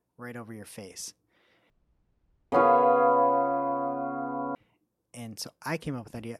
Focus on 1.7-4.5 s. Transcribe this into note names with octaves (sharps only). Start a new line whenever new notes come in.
C#3 B3 C#4 F4